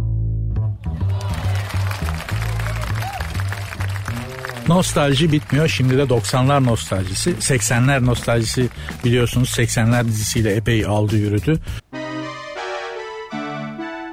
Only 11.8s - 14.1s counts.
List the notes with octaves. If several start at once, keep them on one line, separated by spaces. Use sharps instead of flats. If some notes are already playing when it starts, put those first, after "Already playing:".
C3 D#4 D#5 B5
D5 D#5 C6
F#4 A#4 D5 E5 G5 G#5
A4 B5
D3 A3 E5 F#5 D6
E4 F#5 A5